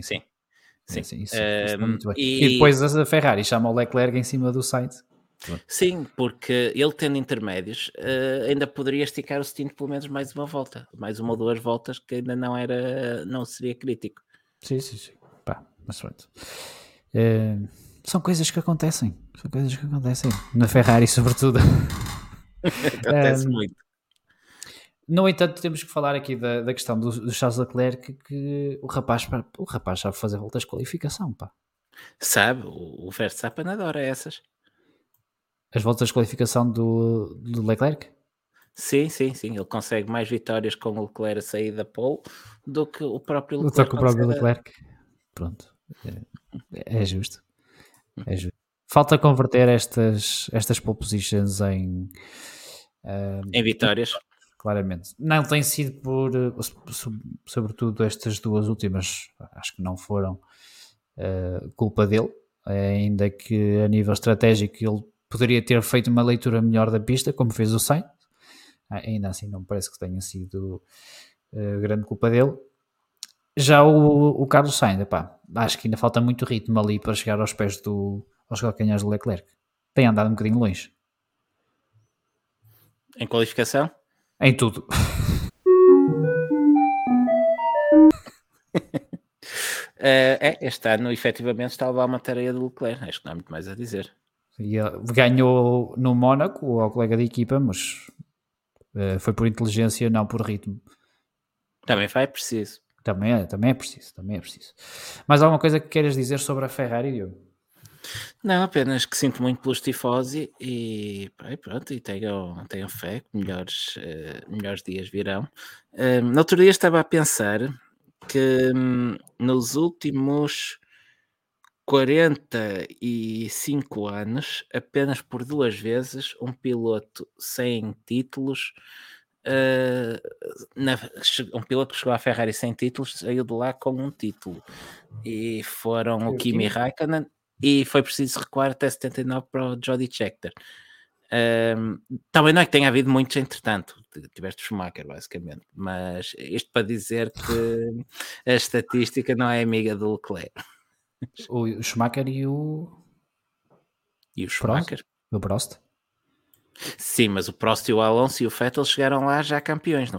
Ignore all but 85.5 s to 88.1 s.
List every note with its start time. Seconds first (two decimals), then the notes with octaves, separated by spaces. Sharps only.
85.66 F#4
85.88 C#4
86.08 D#3
86.23 B4
86.50 D4
86.75 G5
87.07 B3
87.27 E5
87.58 A#5
87.75 D5
87.92 D#4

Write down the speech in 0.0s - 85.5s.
Sim. sim. sim isso, um, isso e... e... depois a Ferrari chama o Leclerc em cima do Sainz. Sim, porque ele tendo intermédios uh, ainda poderia esticar o stint pelo menos mais uma volta, mais uma ou duas voltas que ainda não era, não seria crítico. Sim, sim, sim. Pá, mas pronto. Uh, são coisas que acontecem, são coisas que acontecem na Ferrari, sobretudo. Acontece um, muito. No entanto, temos que falar aqui da, da questão do, do Charles Leclerc, que, que o, rapaz, o rapaz sabe fazer voltas de qualificação, pá. Sabe, o, o Verstappen adora essas. As voltas de qualificação do, do Leclerc? Sim, sim, sim. Ele consegue mais vitórias com o Leclerc a sair da pole do que o próprio Leclerc. Do que o próprio Leclerc. Pronto. É, é justo. É justo. Falta converter estas, estas pole positions em, uh, em vitórias. Claramente. Não tem sido por, sobretudo estas duas últimas, acho que não foram uh, culpa dele, ainda que a nível estratégico ele poderia ter feito uma leitura melhor da pista, como fez o Sainz. Ainda assim, não parece que tenha sido uh, grande culpa dele. Já o, o Carlos Sainz, epá, acho que ainda falta muito ritmo ali para chegar aos pés do, aos calcanhares do Leclerc. Tem andado um bocadinho longe. Em qualificação? Em tudo.